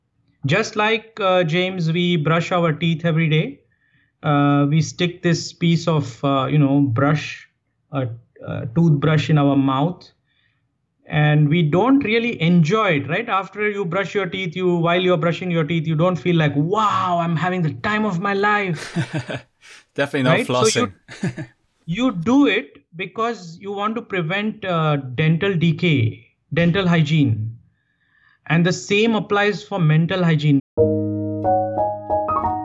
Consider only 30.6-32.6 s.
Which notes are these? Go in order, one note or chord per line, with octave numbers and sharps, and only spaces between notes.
G#2 G#3 D#4 A#4 D#5
C#5 F#5
D#5 G#5
D#5 G#5
D#6
C#6
F#5 A#5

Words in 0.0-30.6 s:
just like uh, James, we brush our teeth every day. Uh, we stick this piece of uh, you know brush, a, a toothbrush in our mouth, and we don't really enjoy it. Right after you brush your teeth, you while you're brushing your teeth, you don't feel like wow, I'm having the time of my life. Definitely not right? flossing. So you, you, do it because you want to prevent uh, dental decay, dental hygiene and the same applies for mental hygiene.